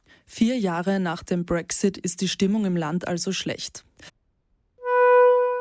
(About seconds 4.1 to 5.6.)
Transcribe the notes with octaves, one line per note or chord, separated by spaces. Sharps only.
B4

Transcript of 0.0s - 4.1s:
Vier Jahre nach dem Brexit ist die Stimmung im Land also schlecht.